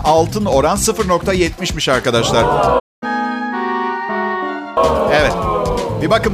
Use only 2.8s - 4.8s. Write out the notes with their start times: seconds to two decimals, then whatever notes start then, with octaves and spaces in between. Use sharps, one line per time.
3.03 A3 B3 D#4 G#5
3.53 F#4 G4 A#5
4.09 G#3 F#4 E5
4.42 D4 F5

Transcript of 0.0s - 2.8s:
altın oran 0.70'miş arkadaşlar.